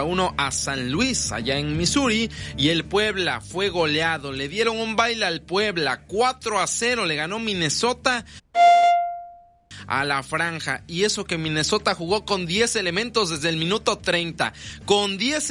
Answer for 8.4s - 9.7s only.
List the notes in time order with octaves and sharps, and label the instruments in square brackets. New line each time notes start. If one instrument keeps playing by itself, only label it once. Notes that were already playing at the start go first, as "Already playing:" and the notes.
[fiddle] F5